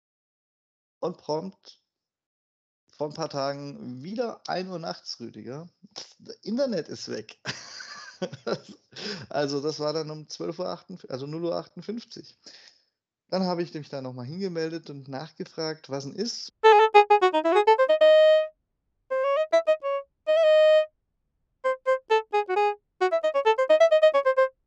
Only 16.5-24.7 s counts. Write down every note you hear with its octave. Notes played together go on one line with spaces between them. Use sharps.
A4
G#4
A4
G#4
G#4
F#4
D#4
E4
F#4
G#4
A4
C5
D#5
D#5
C5
C#5
D#5
E5
D#5
C#5
D#5
E5
D#5
C5
C5
A4
G#4
F#4
G#4
F#4
E5
D#5
C#5
A4
C5
D#5
E5
D#5
D#5
C#5
C5
C5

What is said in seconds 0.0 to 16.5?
Und prompt vor ein paar Tagen wieder 1 Uhr nachts, Rüdiger. Das Internet ist weg. also das war dann um 12.58 Uhr, also 0.58 Uhr. Dann habe ich mich da nochmal hingemeldet und nachgefragt, was denn ist.